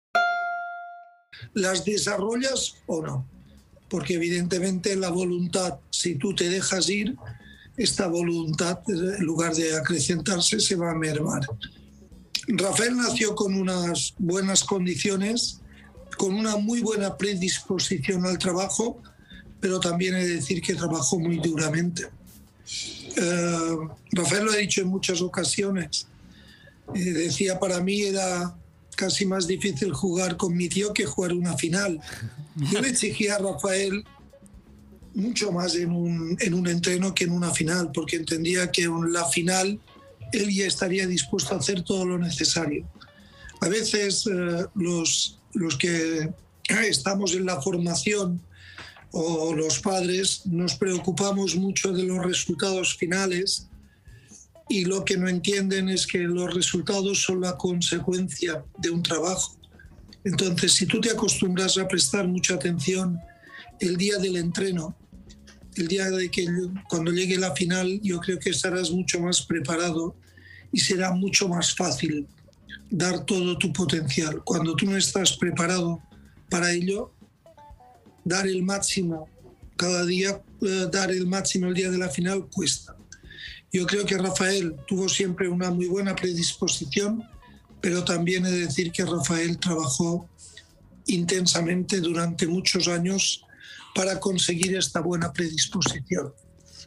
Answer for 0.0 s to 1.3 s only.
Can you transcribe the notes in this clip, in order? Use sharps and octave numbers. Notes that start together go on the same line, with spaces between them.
F5